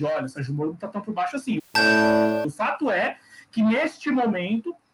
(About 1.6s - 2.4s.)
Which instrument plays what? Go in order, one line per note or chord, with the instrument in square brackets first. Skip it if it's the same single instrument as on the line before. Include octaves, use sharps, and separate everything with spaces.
[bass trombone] A2 [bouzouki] C#4 D4 [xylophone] A5 G6